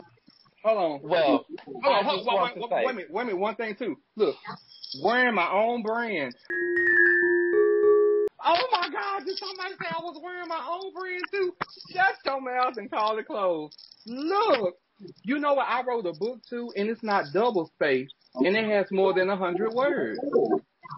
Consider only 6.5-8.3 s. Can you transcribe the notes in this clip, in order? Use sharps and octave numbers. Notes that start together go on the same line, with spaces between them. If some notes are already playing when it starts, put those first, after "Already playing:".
Already playing: F4 G#6 A#6
F4
A#6
A6
F4 G#6
G6 A6
F4
G#4
G#4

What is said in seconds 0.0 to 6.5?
Hold on. Well, Hold I on, just hold, want wait, wait, wait a minute, wait a minute, one thing too. Look, wearing my own brand.